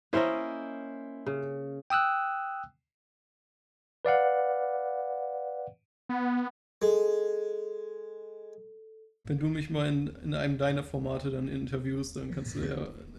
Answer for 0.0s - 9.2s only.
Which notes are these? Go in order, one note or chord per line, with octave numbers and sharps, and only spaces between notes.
A#3 C#4 E4 C5 D#5
C#3
G5 D#6 E6 F#6
B4 D5 F5 F#5
B3
G#3 A4